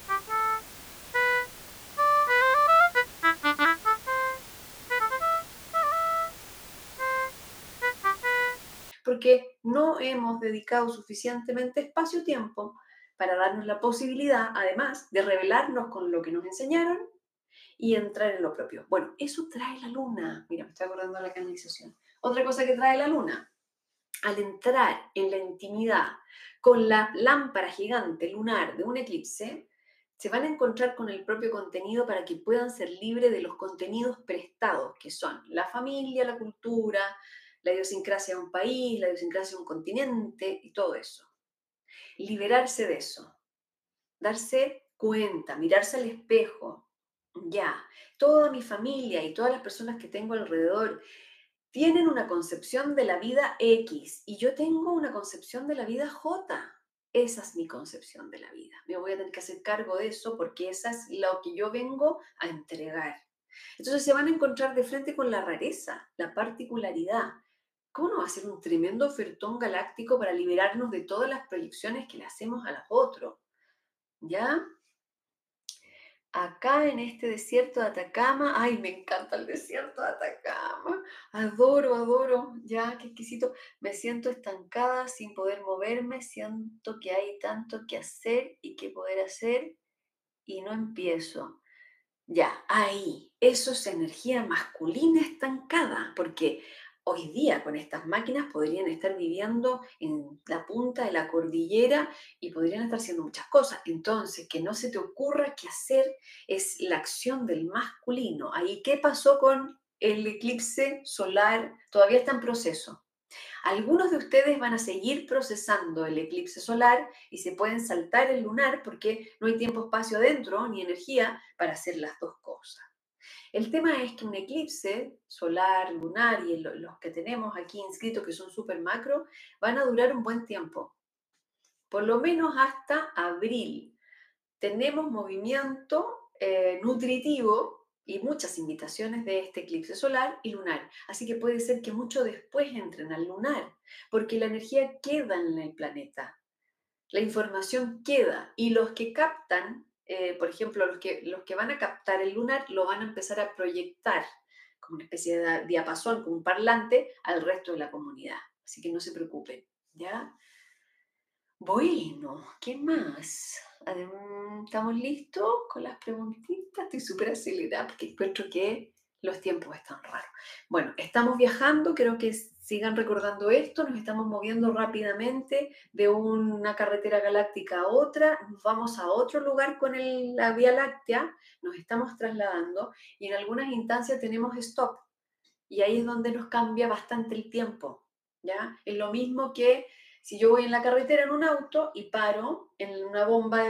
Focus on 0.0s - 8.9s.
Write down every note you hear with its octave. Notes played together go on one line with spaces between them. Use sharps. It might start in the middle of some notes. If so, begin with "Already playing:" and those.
G4
A4
B4
D5
B4
C5
D5
E5
F5
B4
E4
D4
D4
E4
A4
C5
B4
A4
C5
E5
E5
D5
E5
C5
B4
G4
B4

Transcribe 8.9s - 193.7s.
porque no hemos dedicado suficientemente espacio-tiempo para darnos la posibilidad, además, de revelarnos con lo que nos enseñaron y entrar en lo propio. Bueno, eso trae la luna. Mira, me estoy acordando de la canalización. Otra cosa que trae la luna, al entrar en la intimidad con la lámpara gigante lunar de un eclipse, se van a encontrar con el propio contenido para que puedan ser libres de los contenidos prestados, que son la familia, la cultura, la idiosincrasia de un país, la idiosincrasia de un continente y todo eso. Liberarse de eso, darse cuenta, mirarse al espejo. Ya, toda mi familia y todas las personas que tengo alrededor tienen una concepción de la vida X y yo tengo una concepción de la vida J. Esa es mi concepción de la vida. Me voy a tener que hacer cargo de eso porque esa es lo que yo vengo a entregar. Entonces se van a encontrar de frente con la rareza, la particularidad. ¿Cómo no va a ser un tremendo ofertón galáctico para liberarnos de todas las proyecciones que le hacemos a los otros? ¿Ya? Acá en este desierto de Atacama, ay, me encanta el desierto de Atacama, adoro, adoro, ya, qué exquisito, me siento estancada sin poder moverme, siento que hay tanto que hacer y que poder hacer y no empiezo. Ya, ahí, eso es energía masculina estancada, porque hoy día con estas máquinas podrían estar viviendo en la punta de la cordillera y podrían estar haciendo muchas cosas. Entonces, que no se te ocurra qué hacer es la acción del masculino. Ahí, ¿qué pasó con el eclipse solar? Todavía está en proceso. Algunos de ustedes van a seguir procesando el eclipse solar y se pueden saltar el lunar porque no hay tiempo, espacio adentro ni energía para hacer las dos cosas. El tema es que un eclipse solar, lunar y los que tenemos aquí inscritos, que son súper macro, van a durar un buen tiempo. por lo menos hasta abril. Tenemos movimiento eh, nutritivo y muchas invitaciones de este eclipse solar y lunar. Así que puede ser que mucho después entren al lunar, porque la energía queda en el planeta. La información queda y los que captan, eh, por ejemplo, los que, los que van a captar el lunar lo van a empezar a proyectar como una especie de diapasón, como un parlante, al resto de la comunidad. Así que no se preocupen, ¿ya? Bueno, ¿qué más? ¿Estamos listos con las preguntitas? Estoy súper acelerada porque encuentro que los tiempos están raros. Bueno, estamos viajando, creo que sigan recordando esto, nos estamos moviendo rápidamente de una carretera galáctica a otra, nos vamos a otro lugar con la Vía Láctea, nos estamos trasladando y en algunas instancias tenemos stop y ahí es donde nos cambia bastante el tiempo, ¿ya? Es lo mismo que si yo voy en la carretera en un auto y paro en una bomba de